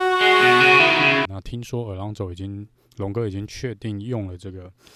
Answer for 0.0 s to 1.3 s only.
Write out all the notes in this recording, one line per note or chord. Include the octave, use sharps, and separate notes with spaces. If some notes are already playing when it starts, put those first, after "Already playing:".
Already playing: F#4
G#3
B2
C#3
D#3 E4
C#3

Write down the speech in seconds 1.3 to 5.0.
那听说 Alonso 已经龙哥已经确定用了这个